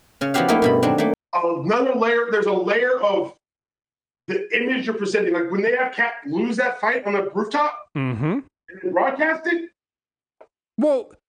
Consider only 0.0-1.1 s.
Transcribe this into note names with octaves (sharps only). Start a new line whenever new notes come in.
C#3 C#4
F3 B3 E4 F#4 G4 F5
A3 A#3 D#4 E4 G4 A#4
G2 B2 B5
D#3 F#3 C4 D4
A3 A#3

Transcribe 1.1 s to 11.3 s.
another layer. There's a layer of the image you're presenting. Like when they have Cap lose that fight on the rooftop Mm-hmm. and then broadcast it. Well,